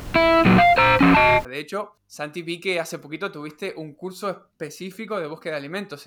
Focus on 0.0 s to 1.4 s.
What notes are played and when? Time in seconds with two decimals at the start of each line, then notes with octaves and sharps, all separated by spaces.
0.16 E4
0.45 A#2 F#3
0.58 F5
0.78 C5 A#5
1.00 F3 C#4
1.14 D#5 A5